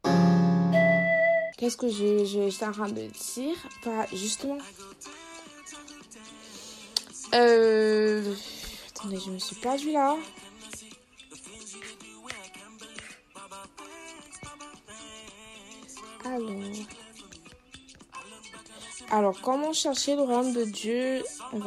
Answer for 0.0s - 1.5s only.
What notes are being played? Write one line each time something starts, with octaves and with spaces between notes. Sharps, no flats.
G2 C#3 F3
E5